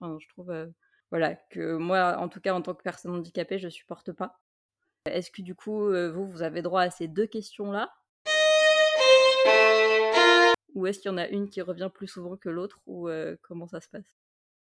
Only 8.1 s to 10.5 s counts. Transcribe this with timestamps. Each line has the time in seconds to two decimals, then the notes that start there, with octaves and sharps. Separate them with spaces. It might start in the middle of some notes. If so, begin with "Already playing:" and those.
8.26 D#5
8.97 C5
9.45 A3
10.12 F4 A#4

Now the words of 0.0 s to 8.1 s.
Enfin, je trouve euh, voilà que moi en tout cas en tant que personne handicapée, je supporte pas. Est-ce que du coup euh, vous vous avez droit à ces deux questions là